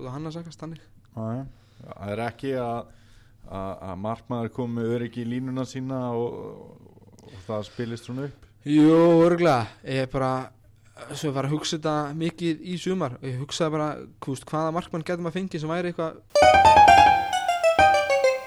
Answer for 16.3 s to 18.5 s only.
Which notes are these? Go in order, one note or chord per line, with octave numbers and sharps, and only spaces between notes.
D5
D#5 F#5
G5
D#5 A5
G#5
F5 G5
G#5
G5
F#5
F5
E5
D#5 G5
D5
C#5
C5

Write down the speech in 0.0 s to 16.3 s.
út á hann að sakast þannig. Já, Það er ekki að að að markmaður komi öryggi í línuna sína og, og, og það spilist svona upp. Jú, örgulega, ég er bara svo ég var að hugsa þetta mikið í sumar og ég hugsaði bara, veist, hvaða markmann getur maður fengið sem væri eitthvað